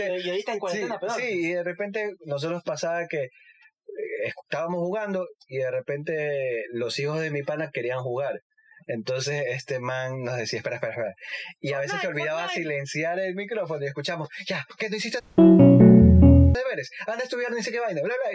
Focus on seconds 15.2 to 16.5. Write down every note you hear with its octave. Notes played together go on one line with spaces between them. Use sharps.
F#3 E4
B2 C#4
F#3 A3
E2
B2 C#4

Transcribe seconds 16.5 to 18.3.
deberes? Anda a estudiar ni sé qué vaina, bla, bla.